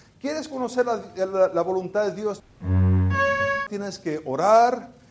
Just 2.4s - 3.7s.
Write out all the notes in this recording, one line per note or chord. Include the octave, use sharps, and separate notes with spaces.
F#2
C#5